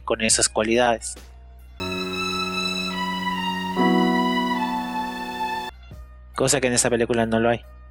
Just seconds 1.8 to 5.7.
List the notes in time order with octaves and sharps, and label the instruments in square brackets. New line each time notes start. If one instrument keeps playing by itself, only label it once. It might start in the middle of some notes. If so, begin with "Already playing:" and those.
Already playing: [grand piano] F#2 [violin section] E6
[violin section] E6
E6
B5
A#5
[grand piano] F#3 B3 E4 [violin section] B5
[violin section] A5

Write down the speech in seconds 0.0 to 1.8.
con esas cualidades.